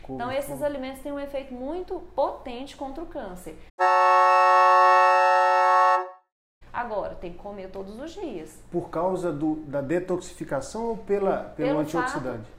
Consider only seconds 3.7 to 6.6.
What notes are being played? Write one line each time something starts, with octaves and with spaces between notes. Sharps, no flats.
F#4 C#5 A5 A#5 E6